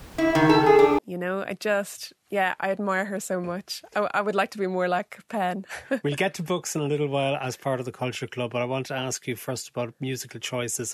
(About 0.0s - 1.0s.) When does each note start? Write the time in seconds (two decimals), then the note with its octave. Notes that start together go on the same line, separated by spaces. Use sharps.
0.18 E4
0.35 D#3
0.49 A4
0.66 G#4
0.79 D4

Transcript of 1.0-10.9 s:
You know, I just, yeah, I admire her so much. I, I would like to be more like Pen. we'll get to books in a little while as part of the Culture Club, but I want to ask you first about musical choices.